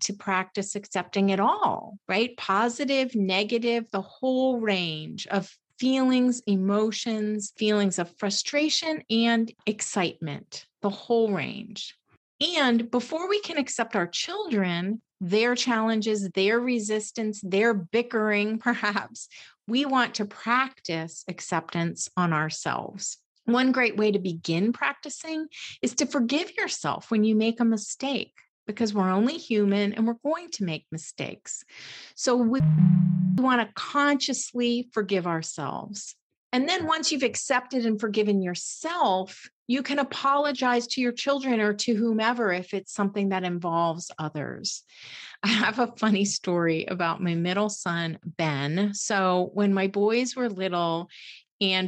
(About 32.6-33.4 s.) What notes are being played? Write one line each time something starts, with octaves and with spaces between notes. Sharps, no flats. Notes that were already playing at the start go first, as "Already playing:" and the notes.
Already playing: D#3
F#3